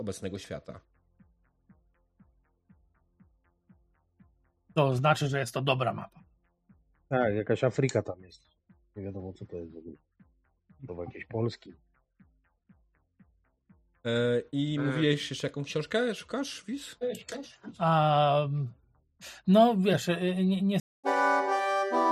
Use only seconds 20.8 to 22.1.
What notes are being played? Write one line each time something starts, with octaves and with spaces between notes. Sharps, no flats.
C#4 G4 B4 D5 F#5
G4 D5 G5
B3 E4 G4 D5